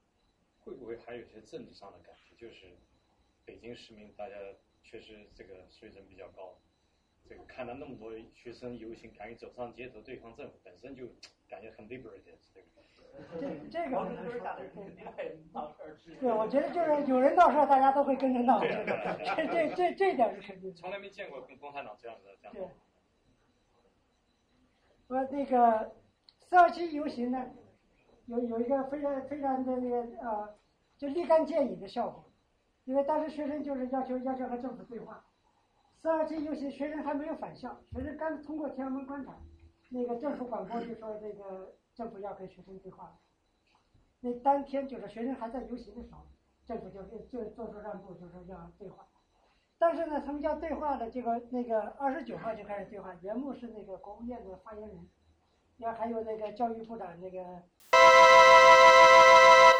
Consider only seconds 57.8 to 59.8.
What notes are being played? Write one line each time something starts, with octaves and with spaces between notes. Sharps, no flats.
C5 E5 B5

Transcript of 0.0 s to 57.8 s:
会不会还有一些政治上的感觉？就是北京市民大家确实这个水准比较高，这个看到那么多学生游行，敢于走上街头对抗政府，本身就 感觉很 liberated 这个。这这个毛很难说泽东下的。对，我觉得就是有人闹事儿，大家都会跟着闹，这这这这点是肯定。从来没见过跟共产党这样的这样对的。，我那个四二七游行呢，有有一个非常非常的那个呃，就立竿见影的效果，因为当时学生就是要求要求和政府对话。四二七游行，学生还没有返校，学生刚通过天安门广场，那个政府广播就说这个政府要跟学生对话。那当天就是学生还在游行的时候，政府就就做出让步，就说要对话。但是呢，他们要对话的这个那个二十九号就开始对话，原木是那个国务院的发言人，然后还有那个教育部长那个